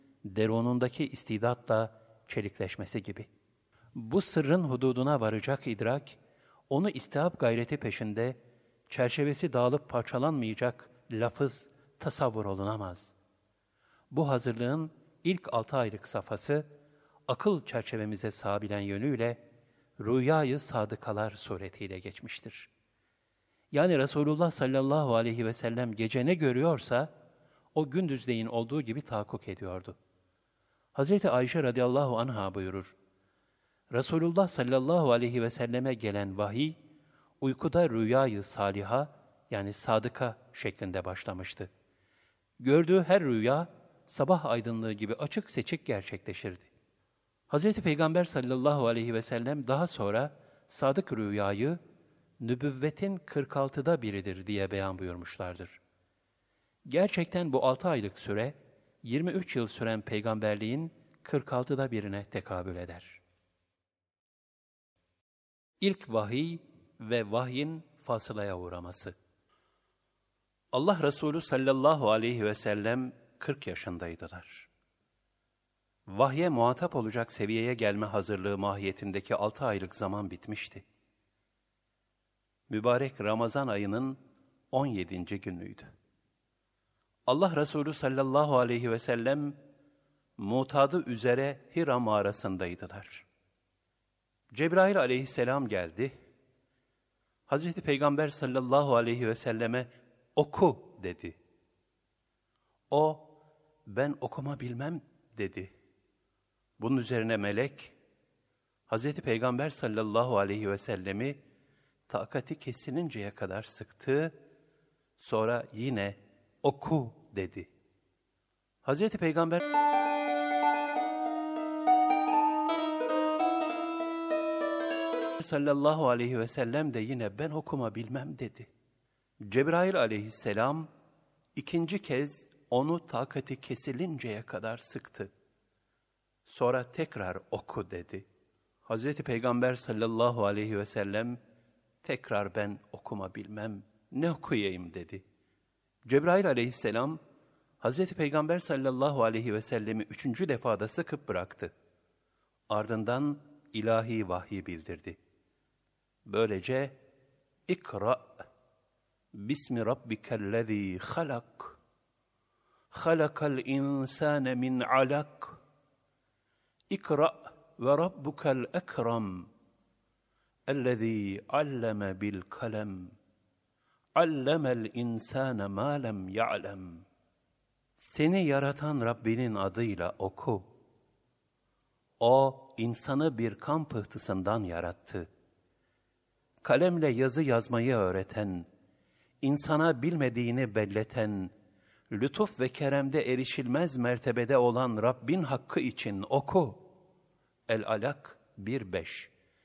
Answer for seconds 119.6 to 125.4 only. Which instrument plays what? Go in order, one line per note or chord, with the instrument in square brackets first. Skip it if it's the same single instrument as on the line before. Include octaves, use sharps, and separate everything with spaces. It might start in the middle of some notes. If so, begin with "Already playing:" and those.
Already playing: [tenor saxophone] D4
[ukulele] A5
G5
G#5
F#5
F#5
A5
G#5
[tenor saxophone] D4
[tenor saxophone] D#4 [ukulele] F#5
[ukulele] F5
E5
F#5
G5
G#5
A5
[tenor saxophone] E4
D#4
[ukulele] B4
[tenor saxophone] D#4 [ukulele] C5
[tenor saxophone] E4 [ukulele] F#5
[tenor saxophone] D#4 [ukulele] E5
[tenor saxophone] E4 [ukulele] F5
[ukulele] E5
D#5
D5
C5
C#5
B4
C5